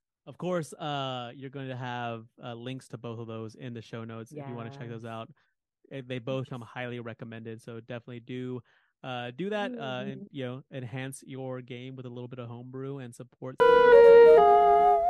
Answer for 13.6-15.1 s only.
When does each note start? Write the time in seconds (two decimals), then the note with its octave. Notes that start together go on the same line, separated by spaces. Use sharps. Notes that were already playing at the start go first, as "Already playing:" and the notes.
Already playing: A#4 B4
13.92 A#4 C#5
14.04 C#5
14.26 D#5
14.37 G#4 F5